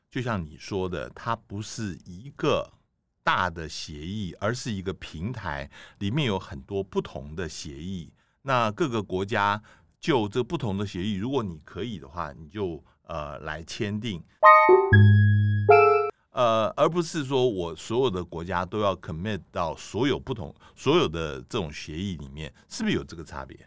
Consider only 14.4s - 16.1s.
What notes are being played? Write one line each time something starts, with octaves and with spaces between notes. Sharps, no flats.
D#5 A5 C6 D#6 A#6 C#7
F#4 G4
G#2 G#6
G#4 A4 F5 E6 D7 E7